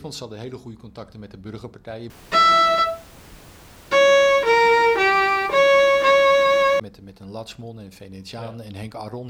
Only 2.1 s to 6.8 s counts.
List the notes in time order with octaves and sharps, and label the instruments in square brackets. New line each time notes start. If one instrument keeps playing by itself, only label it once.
[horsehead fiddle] E5
C#5
A#4
G4
C#5
C#5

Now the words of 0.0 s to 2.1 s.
Want ze hadden hele goede contacten met de burgerpartijen.